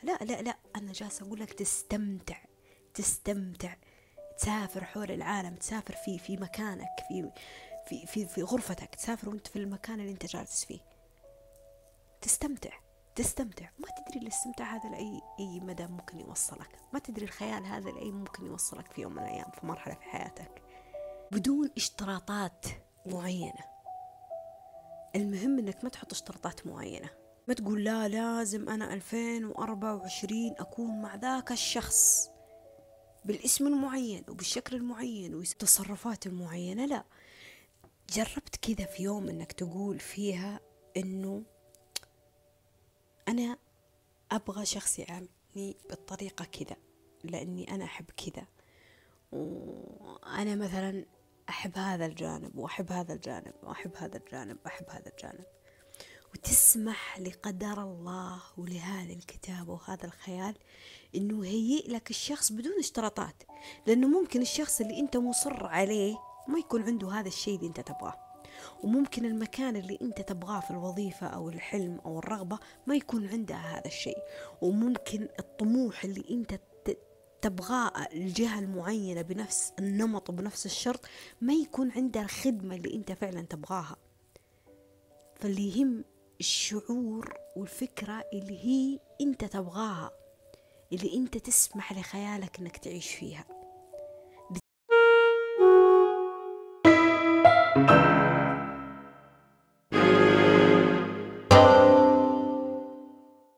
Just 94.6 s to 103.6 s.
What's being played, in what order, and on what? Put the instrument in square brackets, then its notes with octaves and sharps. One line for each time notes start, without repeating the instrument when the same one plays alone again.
[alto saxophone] A#4
[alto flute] F#4 [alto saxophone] G#4
[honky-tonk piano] E4 D#5 B6
E5 F5
C#3
C#2 E3 D4 E6 G6 E7
[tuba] G#1 [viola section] F3 F#3 G#4
[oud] C4 D4 [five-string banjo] G4 B4 D#5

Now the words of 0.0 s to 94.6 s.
لا لا لا أنا جالسة أقول لك تستمتع. تستمتع تسافر حول العالم تسافر في في مكانك في في في, في غرفتك تسافر وانت في المكان اللي انت جالس فيه. تستمتع تستمتع. ما تدري الاستمتاع هذا لأي أي مدى ممكن يوصلك. ما تدري الخيال هذا لأي ممكن يوصلك في يوم من الأيام في مرحلة في حياتك. بدون اشتراطات معينة. المهم إنك ما تحط اشتراطات معينة. ما تقول لا لازم أنا 2024 أكون مع ذاك الشخص. بالاسم المعين وبالشكل المعين والتصرفات المعينة لا. جربت كذا في يوم إنك تقول فيها إنه أنا أبغى شخص يعاملني بالطريقة كذا لأني أنا أحب كذا. وأنا مثلا أحب هذا الجانب وأحب هذا الجانب وأحب هذا الجانب وأحب هذا الجانب. وتسمح لقدر الله ولهذه الكتابة وهذا الخيال إنه يهيئ لك الشخص بدون اشتراطات. لأنه ممكن الشخص اللي أنت مصر عليه ما يكون عنده هذا الشيء اللي أنت تبغاه. وممكن المكان اللي أنت تبغاه في الوظيفة أو الحلم أو الرغبة ما يكون عندها هذا الشيء. وممكن الطموح اللي أنت تبغاه الجهة المعينة بنفس النمط وبنفس الشرط ما يكون عندها الخدمة اللي أنت فعلا تبغاها. فاللي يهم الشعور والفكرة اللي هي أنت تبغاها اللي أنت تسمح لخيالك إنك تعيش فيها اللي